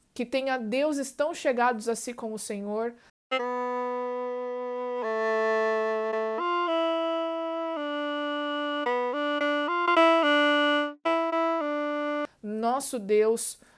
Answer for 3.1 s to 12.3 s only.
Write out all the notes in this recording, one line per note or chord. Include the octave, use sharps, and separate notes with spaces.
C4
B3
A3
A3
F4
E4
D4
B3
D4
D4
F4
F4
E4
D4
E4
E4
D4